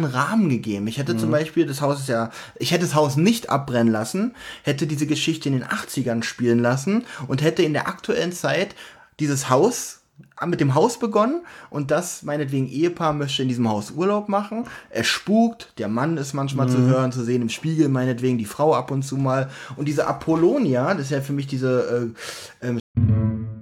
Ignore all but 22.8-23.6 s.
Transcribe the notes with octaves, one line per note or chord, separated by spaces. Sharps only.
A#2
G#2
A2